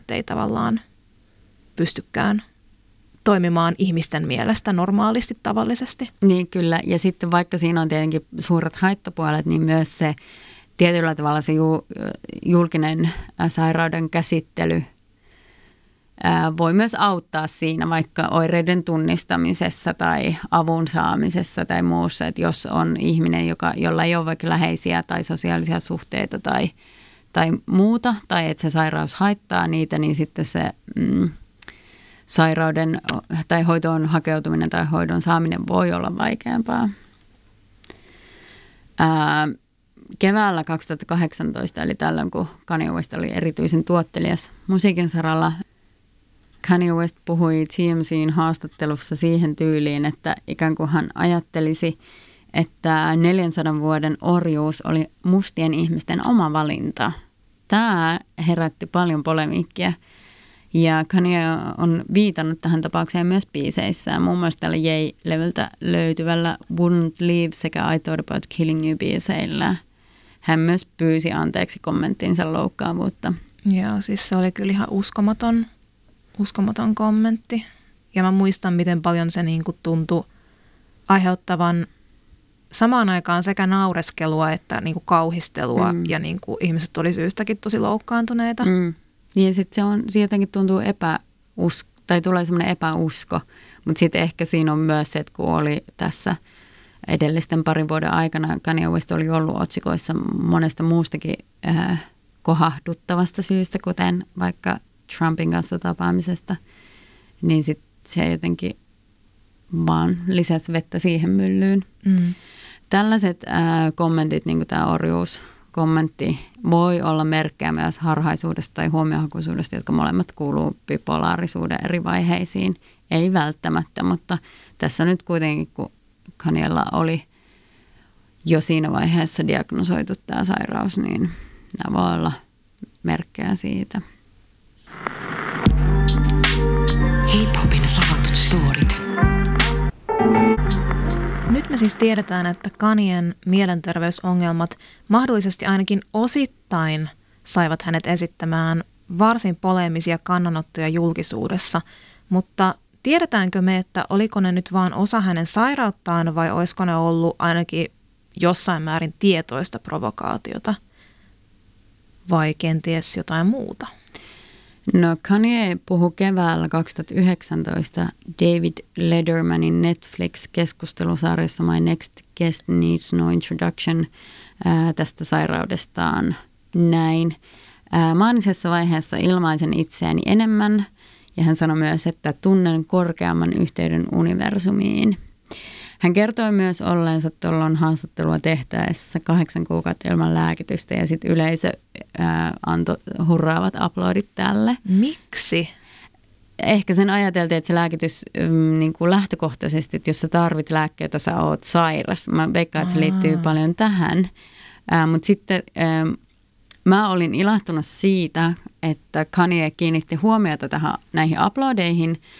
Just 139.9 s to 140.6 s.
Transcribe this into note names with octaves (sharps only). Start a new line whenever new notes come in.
A4
A2 G4
A2 A4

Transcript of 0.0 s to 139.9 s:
että ei tavallaan pystykään toimimaan ihmisten mielestä normaalisti, tavallisesti. Niin kyllä, ja sitten vaikka siinä on tietenkin suuret haittapuolet, niin myös se tietyllä tavalla se julkinen sairauden käsittely voi myös auttaa siinä vaikka oireiden tunnistamisessa tai avun saamisessa tai muussa, että jos on ihminen, joka, jolla ei ole vaikka läheisiä tai sosiaalisia suhteita tai, tai muuta, tai että se sairaus haittaa niitä, niin sitten se mm, sairauden tai hoitoon hakeutuminen tai hoidon saaminen voi olla vaikeampaa. Ää, keväällä 2018, eli tällöin kun Kanye West oli erityisen tuottelias musiikin saralla, Kanye West puhui TMCin haastattelussa siihen tyyliin, että ikään kuin hän ajattelisi, että 400 vuoden orjuus oli mustien ihmisten oma valinta. Tämä herätti paljon polemiikkia– ja Kanye on viitannut tähän tapaukseen myös biiseissään, muun muassa tällä Jay-levyltä löytyvällä Wouldn't Leave sekä I Thought About Killing You biiseillä. Hän myös pyysi anteeksi kommenttinsa loukkaavuutta. Joo, siis se oli kyllä ihan uskomaton, uskomaton kommentti. Ja mä muistan, miten paljon se niin kuin tuntui aiheuttavan samaan aikaan sekä naureskelua että niin kuin kauhistelua mm. ja niin kuin ihmiset oli syystäkin tosi loukkaantuneita. Mm. Ja sitten se, on, se jotenkin tuntuu epäusko, tai tulee semmoinen epäusko, mutta sitten ehkä siinä on myös se, että kun oli tässä edellisten parin vuoden aikana Kanye West oli ollut otsikoissa monesta muustakin äh, kohahduttavasta syystä, kuten vaikka Trumpin kanssa tapaamisesta, niin sitten se jotenkin vaan lisäsi vettä siihen myllyyn. Mm. Tällaiset äh, kommentit, niin kuin tämä orjuuskommentti, voi olla merkkejä myös harhaisuudesta tai huomiohakuisuudesta, jotka molemmat kuuluu bipolaarisuuden eri vaiheisiin. Ei välttämättä, mutta tässä nyt kuitenkin, kun Kaniella oli jo siinä vaiheessa diagnosoitu tämä sairaus, niin nämä voi olla merkkejä siitä. Hip-hopin salatut storit.